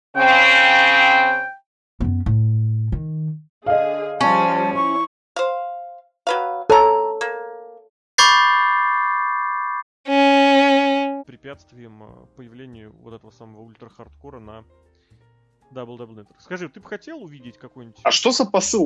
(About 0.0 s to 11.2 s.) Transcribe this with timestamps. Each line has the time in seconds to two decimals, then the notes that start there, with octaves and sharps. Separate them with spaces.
0.16 C#3 C4 G5
2.00 F#2 B3
2.26 A2
2.92 D#3
3.66 D3 G#4 D#5 F5
4.21 F3 G3 C#4 A5
4.75 E4 C#6
5.36 C5 F5
6.27 F#3 B4 F5
6.70 A4 C#5 G#5 A#5
7.21 A#3
8.18 B5 C#6 D6 G6 A6 C7
10.08 C#4